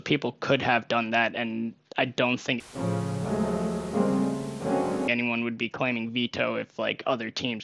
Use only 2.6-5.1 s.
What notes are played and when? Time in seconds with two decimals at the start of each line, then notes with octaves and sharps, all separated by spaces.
2.73 A2 C#3 F3
3.21 D#2 F3 F#3 G#3 A3
3.92 C#3 G3 G#3 A#3 C4
4.24 A3
4.61 D3 F#3 G#3 A#3 C4 C#4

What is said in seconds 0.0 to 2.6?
people could have done that, and I don't think